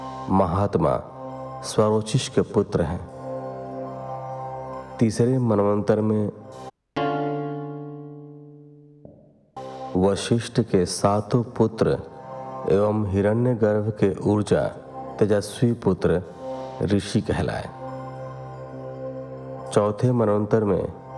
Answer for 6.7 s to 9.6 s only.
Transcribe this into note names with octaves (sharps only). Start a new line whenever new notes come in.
D3 C#4 F4